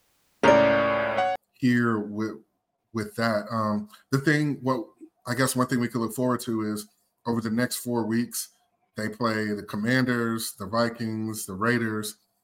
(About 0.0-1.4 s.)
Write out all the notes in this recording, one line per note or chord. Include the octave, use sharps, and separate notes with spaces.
C#2 A2 C#4 A#4 D5
C#5 F#5